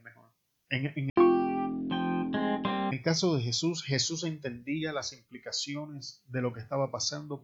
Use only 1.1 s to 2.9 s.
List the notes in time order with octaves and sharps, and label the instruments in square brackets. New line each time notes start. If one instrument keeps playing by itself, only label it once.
[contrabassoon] F1 [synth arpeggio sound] F4 C#6 [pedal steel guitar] G4
[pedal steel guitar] F3 G5
G#3 C4
[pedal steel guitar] G3 A#3 C4 [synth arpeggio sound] C6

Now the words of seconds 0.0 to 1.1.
mejor. En, en,